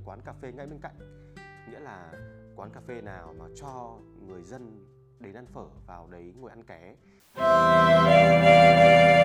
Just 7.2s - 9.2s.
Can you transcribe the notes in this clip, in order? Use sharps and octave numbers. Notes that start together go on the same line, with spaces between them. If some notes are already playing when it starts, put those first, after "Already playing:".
E2 C3 E3 G3 C5 E5
D5 F5
D5 F5
D5 F5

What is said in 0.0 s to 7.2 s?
quán cà phê ngay bên cạnh nghĩa là quán cà phê nào mà cho người dân đến ăn phở vào đấy ngồi ăn ké